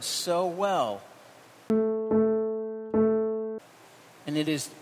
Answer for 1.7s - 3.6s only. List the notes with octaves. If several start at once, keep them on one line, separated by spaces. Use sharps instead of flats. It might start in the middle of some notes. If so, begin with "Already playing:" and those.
Already playing: A3
A3
A3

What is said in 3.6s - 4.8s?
And it, is,